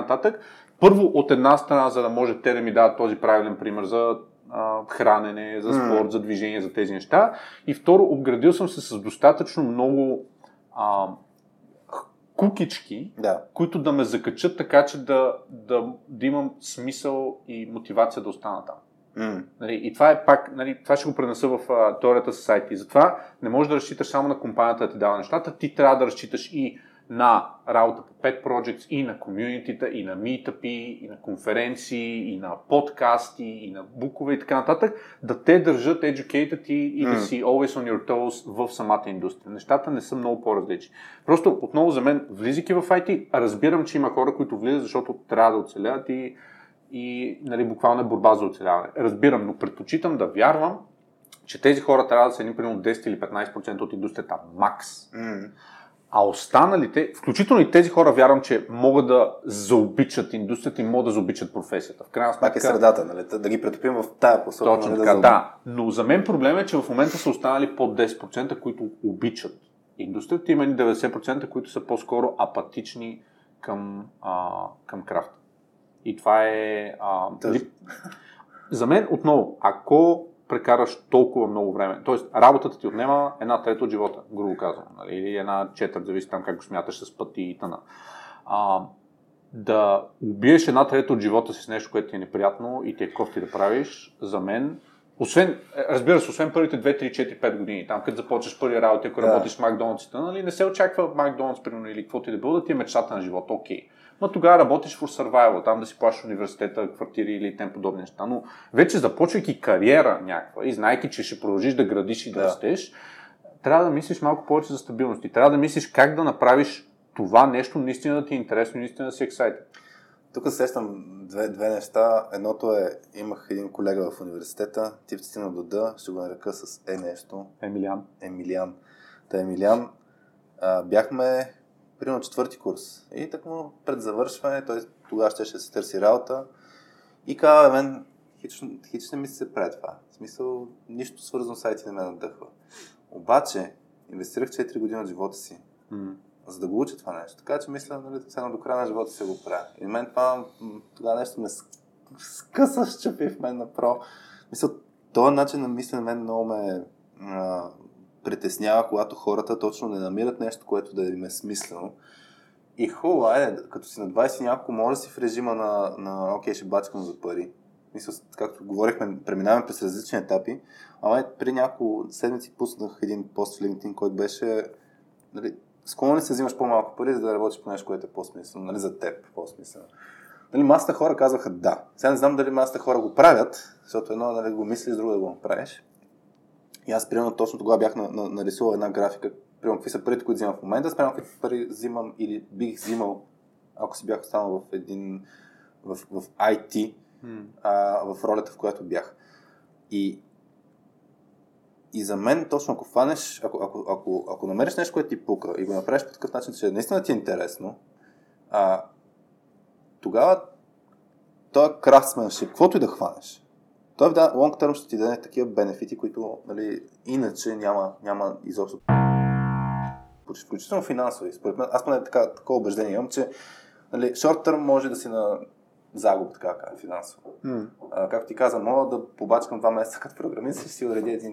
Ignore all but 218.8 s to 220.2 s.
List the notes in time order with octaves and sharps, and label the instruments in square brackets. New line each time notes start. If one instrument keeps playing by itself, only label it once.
[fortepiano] C2